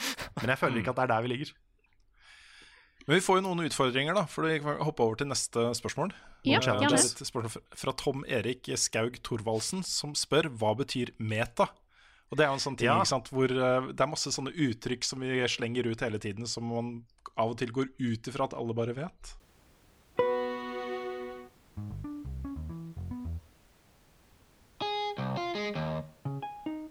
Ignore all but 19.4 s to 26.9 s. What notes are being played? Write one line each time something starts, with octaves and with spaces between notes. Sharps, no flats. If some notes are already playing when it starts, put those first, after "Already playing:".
B3 F#4 B4
G#2
G1
D4
C2
C#4
D#2
E3
F1
B3
E2
G#4
C2
F4
G#3
D#2
C#3
G#5
D#4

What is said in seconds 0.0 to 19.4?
Men jeg føler ikke at det er der vi ligger. Men vi får jo noen utfordringer, da, for vi kan hoppe over til neste spørsmål. Ja, det er et spørsmål fra- Tom Erik Skaug Thorvaldsen, som spør hva betyr meta? Og Det er jo en sånn ting Ja. ikke sant, hvor eh, det er masse sånne uttrykk som vi slenger ut hele tiden, som man av og til går ut ifra at alle bare vet.